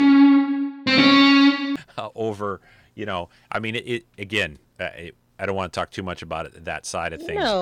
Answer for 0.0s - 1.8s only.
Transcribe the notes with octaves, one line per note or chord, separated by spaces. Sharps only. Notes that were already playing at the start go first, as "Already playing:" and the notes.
Already playing: C#4
C4
C#4